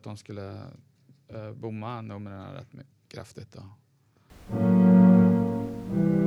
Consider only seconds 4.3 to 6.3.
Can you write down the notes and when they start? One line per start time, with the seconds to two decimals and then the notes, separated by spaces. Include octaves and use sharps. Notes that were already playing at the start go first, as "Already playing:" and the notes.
4.50 A2 F#3 A#3 C#4
5.87 C3 E3 G3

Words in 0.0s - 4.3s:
de skulle eh, bomma numren rätt kraftigt då,